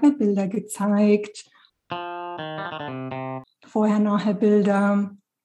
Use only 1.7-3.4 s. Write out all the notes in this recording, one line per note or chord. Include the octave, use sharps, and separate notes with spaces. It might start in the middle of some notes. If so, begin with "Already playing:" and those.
F3
D#3
G3
F3
D#3
D3
C3
C3